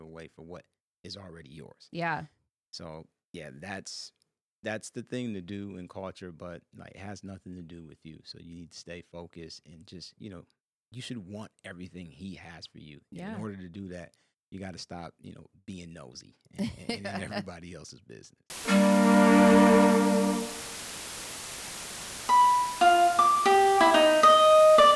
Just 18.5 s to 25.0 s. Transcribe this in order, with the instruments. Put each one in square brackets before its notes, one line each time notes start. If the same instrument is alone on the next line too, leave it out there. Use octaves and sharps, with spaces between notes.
[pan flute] G3 [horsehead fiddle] A#3 D4
[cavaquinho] B5
F4
D6
G4
E4
D#4
D#5
D5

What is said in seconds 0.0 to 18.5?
away from what is already yours. yeah. So yeah, that's that's the thing to do in culture, but like it has nothing to do with you. So you need to stay focused and just, you know, you should want everything he has for you. Yeah. In order to do that, you got to stop, you know, being nosy and, in everybody else's business.